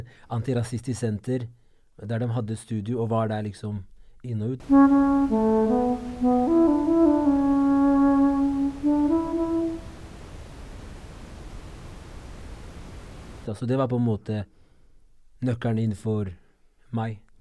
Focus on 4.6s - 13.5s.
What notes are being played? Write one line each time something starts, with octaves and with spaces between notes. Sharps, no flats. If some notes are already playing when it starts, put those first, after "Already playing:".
C#4
C#4
A3
B3
B3
E4
D4
E4
D4
C#4
D4
E4
E4